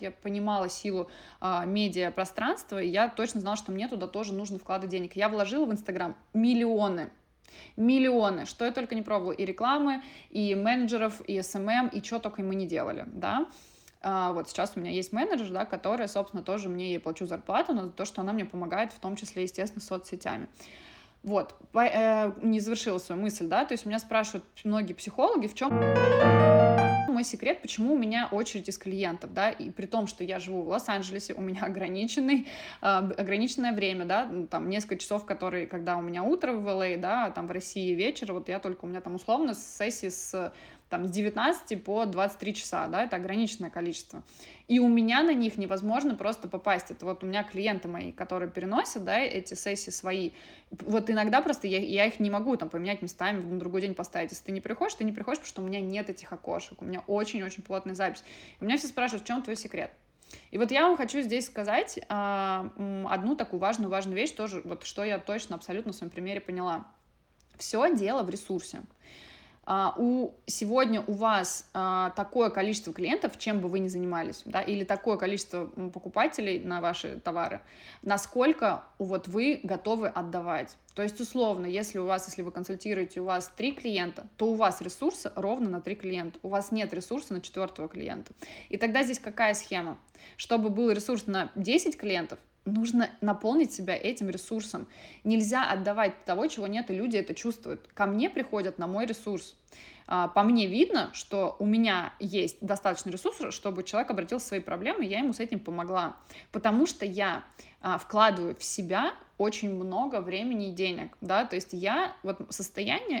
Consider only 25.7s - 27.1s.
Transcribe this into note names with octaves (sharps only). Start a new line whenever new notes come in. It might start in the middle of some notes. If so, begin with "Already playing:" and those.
Already playing: A2 F3 A#3
C#5
B4
C5
C#5
A2 F3 A#3 D5
D#5
F5
G5